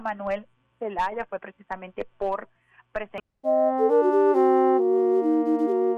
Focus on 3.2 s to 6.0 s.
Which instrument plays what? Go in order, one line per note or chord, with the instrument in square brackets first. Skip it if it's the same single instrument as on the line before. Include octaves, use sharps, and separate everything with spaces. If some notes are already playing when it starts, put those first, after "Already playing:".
[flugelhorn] C4 [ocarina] D#5
[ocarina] A4
[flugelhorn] D4 [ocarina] A#4
[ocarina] F#4
G4
[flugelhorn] C4 [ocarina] F#4
[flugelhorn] A#3
[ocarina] D#4
D#4
D#4
G4
F#4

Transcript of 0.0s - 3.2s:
Manuel Zelaya fue precisamente por presentar